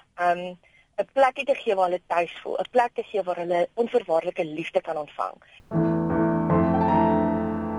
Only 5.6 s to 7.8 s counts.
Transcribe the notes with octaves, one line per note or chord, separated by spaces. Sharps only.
E2 E3 A3
E2 E3 A3
F2 E3 A3 C6
G5
A5
E3 A3 A#5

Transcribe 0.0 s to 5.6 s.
um 'n plekie te gee waar hulle tuis voel, 'n plek te gee waar hulle onvoorwaardelike liefde kan ontvang.